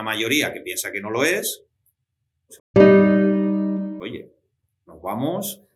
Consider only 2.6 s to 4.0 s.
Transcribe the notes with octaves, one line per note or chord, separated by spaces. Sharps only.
G3 D#4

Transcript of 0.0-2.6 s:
mayoría que piensa que no lo es, pues